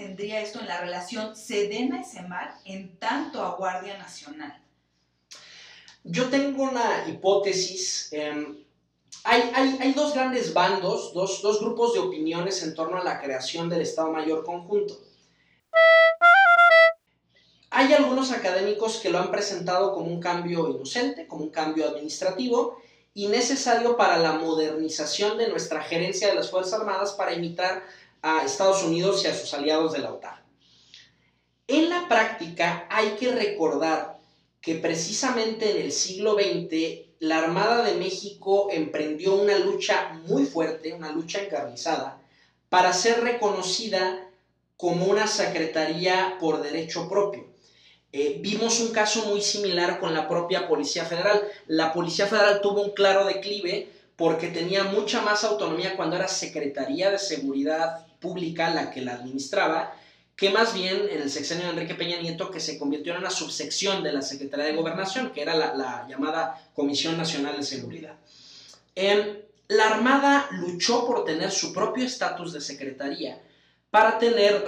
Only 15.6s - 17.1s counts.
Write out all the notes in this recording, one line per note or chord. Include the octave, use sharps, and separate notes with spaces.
E5
F5
G5
F5
F5
E5